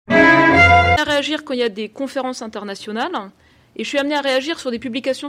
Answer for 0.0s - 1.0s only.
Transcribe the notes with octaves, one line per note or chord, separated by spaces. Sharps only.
C#3 D#4 E4
F2 B4 F5